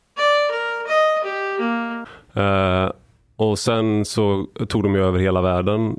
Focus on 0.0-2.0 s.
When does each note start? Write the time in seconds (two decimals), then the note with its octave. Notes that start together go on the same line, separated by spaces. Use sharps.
0.17 D5
0.51 A#4
0.87 D#5
1.24 G4
1.60 A#3